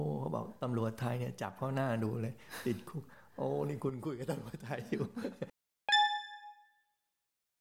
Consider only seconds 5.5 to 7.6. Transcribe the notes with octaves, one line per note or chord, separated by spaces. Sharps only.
G#5 A6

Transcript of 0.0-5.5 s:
เขาบอกตำรวจไทยเนี่ยจับเข้าหน้าดูเลยติดคุกโอ้นี่คุณคุยกับตำรวจไทยอยู่